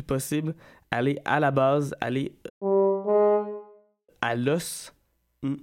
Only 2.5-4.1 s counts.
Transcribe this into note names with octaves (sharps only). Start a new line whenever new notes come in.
G3
G#3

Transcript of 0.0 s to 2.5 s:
possible. Aller à la base, aller